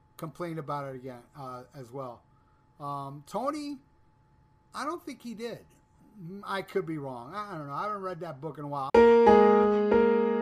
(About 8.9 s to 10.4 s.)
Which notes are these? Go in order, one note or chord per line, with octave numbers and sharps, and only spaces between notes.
A#3 A#4
G#3 G#4
A#3 A#4